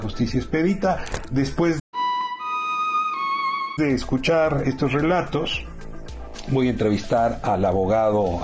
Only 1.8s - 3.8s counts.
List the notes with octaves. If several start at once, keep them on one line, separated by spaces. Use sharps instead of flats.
B5
D#6
C#6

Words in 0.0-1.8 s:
justicia expedita. Después